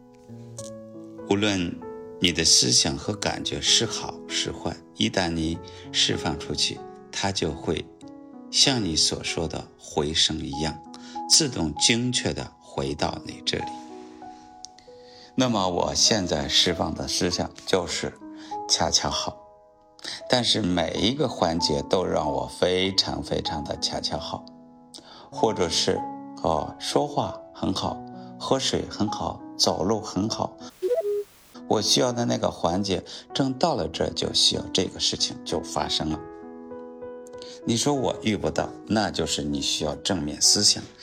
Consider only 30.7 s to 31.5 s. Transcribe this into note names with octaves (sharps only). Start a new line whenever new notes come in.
F#4
B4
E5
G#4